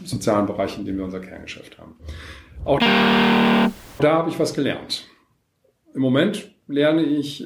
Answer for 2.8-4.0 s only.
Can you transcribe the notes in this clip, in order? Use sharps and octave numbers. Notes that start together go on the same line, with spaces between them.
G3 A#3